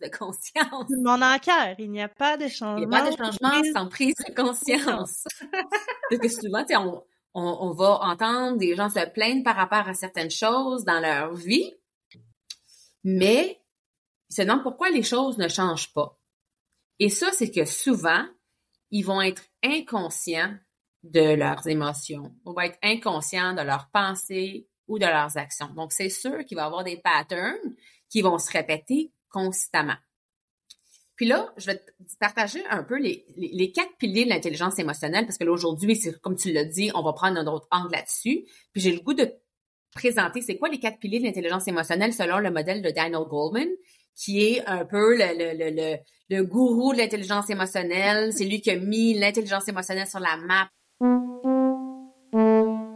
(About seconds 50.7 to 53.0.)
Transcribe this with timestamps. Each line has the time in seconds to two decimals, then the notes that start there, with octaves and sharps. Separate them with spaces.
51.01 B3
51.45 C4
52.34 A3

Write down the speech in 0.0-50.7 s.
de conscience. Mon enquête, il n'y a pas de changement. Il n'y a pas de changement sans prise de conscience. Parce que souvent, on, on, on va entendre des gens se plaindre par rapport à certaines choses dans leur vie, mais ils se demandent pourquoi les choses ne changent pas. Et ça, c'est que souvent, ils vont être inconscients de leurs émotions, ils vont être inconscients de leurs pensées ou de leurs actions. Donc, c'est sûr qu'il va y avoir des patterns qui vont se répéter constamment. Puis là, je vais te partager un peu les, quatre piliers de l'intelligence émotionnelle, parce que là, aujourd'hui, comme tu l'as dit, on va prendre un autre angle là-dessus. Puis j'ai le goût de présenter c'est quoi les quatre piliers de l'intelligence émotionnelle selon le modèle de Daniel Goldman, qui est un peu le, le, le, le gourou de l'intelligence émotionnelle. C'est lui qui a mis l'intelligence émotionnelle sur la map